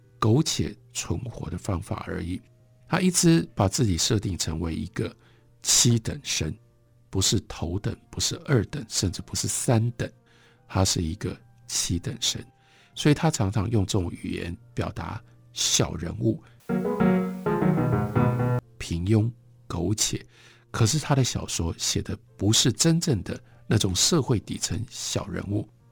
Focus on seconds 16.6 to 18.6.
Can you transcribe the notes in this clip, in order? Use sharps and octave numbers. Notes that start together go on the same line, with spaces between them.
F#3 A#3
G#3 B3
F#3 A#3
F3 G#3
D#3 F#3
B2 D#3
G#2
G#2 B2
B2